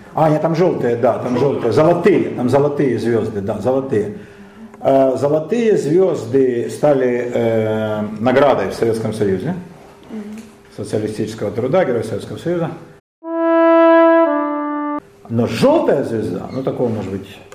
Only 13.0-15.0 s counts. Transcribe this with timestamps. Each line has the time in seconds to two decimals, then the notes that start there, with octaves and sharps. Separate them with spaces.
13.25 E4
14.26 D4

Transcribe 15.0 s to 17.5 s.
Но желтая звезда, ну такого может быть